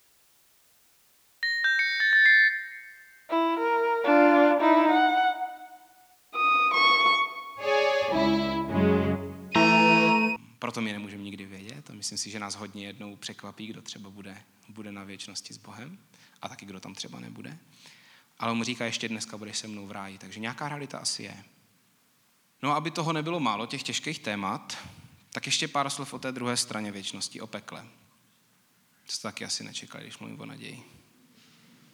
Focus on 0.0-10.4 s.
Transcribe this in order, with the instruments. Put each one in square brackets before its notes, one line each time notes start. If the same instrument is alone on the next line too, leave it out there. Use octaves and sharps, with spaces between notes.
[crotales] A#6
G6
C#7
A6
A6
C7
[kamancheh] E4
A#4
D4 F4
D#4 E4
F#5
D#6
C#6
[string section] G#4 C#5 D5 G#5
C#2 E4
F#2 C#3 F#3 G#3
[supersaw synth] E3 [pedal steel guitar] A3 [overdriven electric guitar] A#5 [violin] D#7